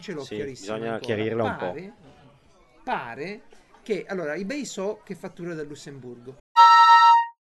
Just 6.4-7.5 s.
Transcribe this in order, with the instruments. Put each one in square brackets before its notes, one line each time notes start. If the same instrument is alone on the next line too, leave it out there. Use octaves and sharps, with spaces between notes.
[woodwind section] A#5 [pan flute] E6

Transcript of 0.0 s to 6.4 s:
ce l'ho Sì, chiarissima. bisogna ancora. chiarirla un po'. pare, Pare che allora eBay so che fattura dal Lussemburgo,